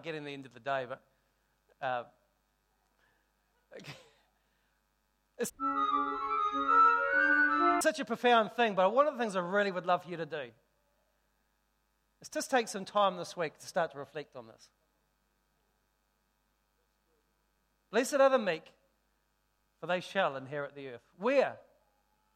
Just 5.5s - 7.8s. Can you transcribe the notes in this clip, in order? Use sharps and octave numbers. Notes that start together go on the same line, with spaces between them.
C#4 E6
G#4 D#6
C#4 D6
G#4 E6
C6
G#4 C#6
D6
G#4 D#6
C#4
A#4 E6
A#4
C#5
F#6
D4
G6
D4 F#6
D4 E6
F4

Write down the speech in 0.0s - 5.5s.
of getting the end of the day, but uh, it's